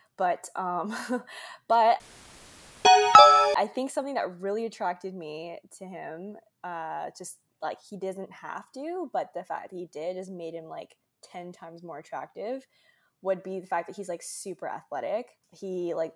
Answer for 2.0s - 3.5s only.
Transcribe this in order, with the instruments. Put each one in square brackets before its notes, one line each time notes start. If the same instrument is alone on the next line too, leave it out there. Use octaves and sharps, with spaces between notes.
[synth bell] G#4 F#5 A#5
[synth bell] D5 G#5 [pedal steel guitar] E6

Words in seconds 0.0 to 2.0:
But um, but